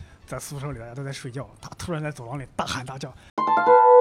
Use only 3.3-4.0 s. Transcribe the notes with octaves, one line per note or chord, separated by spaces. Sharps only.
C6
A5
F5
B4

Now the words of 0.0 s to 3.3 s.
在宿舍里大家都在睡觉，他突然在走廊里大喊大叫